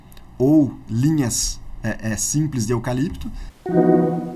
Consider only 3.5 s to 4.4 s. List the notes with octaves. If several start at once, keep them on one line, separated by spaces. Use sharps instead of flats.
E3 F3 B3 D#4 F#4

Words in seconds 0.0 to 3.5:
ou linhas é, é, simples de eucalipto,